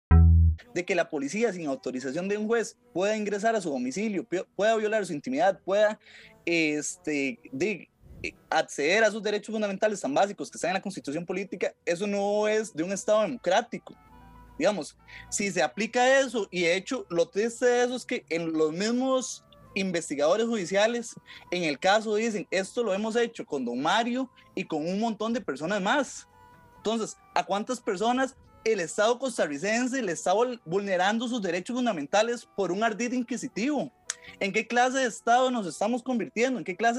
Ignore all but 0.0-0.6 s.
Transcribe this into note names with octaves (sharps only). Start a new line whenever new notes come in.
E2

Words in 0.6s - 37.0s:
de que la policía sin autorización de un juez pueda ingresar a su domicilio, pueda violar su intimidad, pueda este, de, acceder a sus derechos fundamentales tan básicos que están en la constitución política, eso no es de un Estado democrático digamos, si se aplica eso, y de hecho lo triste de eso es que en los mismos investigadores judiciales, en el caso dicen, esto lo hemos hecho con don Mario y con un montón de personas más. Entonces, ¿a cuántas personas el Estado costarricense le está vulnerando sus derechos fundamentales por un ardid inquisitivo? ¿En qué clase de Estado nos estamos convirtiendo? ¿En qué clase